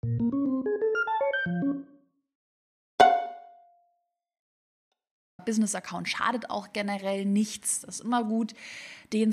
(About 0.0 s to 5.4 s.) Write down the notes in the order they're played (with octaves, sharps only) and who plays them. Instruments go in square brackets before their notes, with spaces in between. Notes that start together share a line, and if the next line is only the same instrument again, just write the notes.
[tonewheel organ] A#2
A#3
C#4
C4
G#4
A4
F6
A5
C#5
G6
F3
C#4
[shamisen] F5 F#5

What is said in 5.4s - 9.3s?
Business-Account schadet auch generell nichts. Das ist immer gut, den